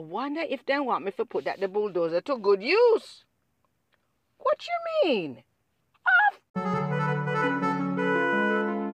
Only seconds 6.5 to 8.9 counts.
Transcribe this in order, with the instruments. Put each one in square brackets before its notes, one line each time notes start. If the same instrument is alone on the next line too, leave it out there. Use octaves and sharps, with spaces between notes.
[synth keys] F#3 [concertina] A4
[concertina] G#4
[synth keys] D3 [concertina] A4
[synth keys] D3 [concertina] B4
[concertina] A4
[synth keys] D3 [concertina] B4
[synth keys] D3 [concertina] B4
[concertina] A4
B4
[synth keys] C#4
[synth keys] F#3 [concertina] A4
[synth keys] C#4
[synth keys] A4 [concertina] B4
[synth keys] F4
G#3
A4
F4